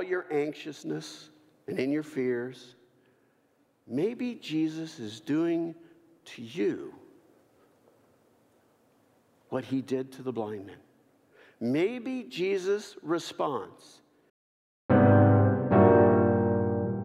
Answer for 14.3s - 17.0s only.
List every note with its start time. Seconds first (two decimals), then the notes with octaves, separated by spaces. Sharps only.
14.90 G#2 C3 G3 B3
15.71 G2 A#2 G3 F#4 E5